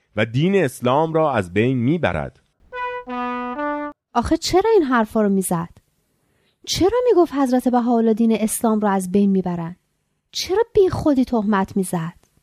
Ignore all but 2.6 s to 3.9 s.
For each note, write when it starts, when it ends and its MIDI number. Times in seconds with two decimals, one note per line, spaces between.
2.74 2.99 71
3.08 3.52 59
3.56 3.87 62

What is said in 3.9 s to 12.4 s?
آخه چرا این حرفا رو می‌زد؟ چرا می‌گفت حضرت بهاءالله دین اسلام را از بین می‌برند؟ چرا بی خودی تهمت می‌زد؟